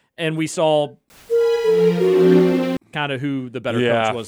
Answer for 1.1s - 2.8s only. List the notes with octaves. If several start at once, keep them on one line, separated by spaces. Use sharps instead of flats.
A#4 G#5 B5
F3 A4 A#4
F3 C4 D4 F#4
C4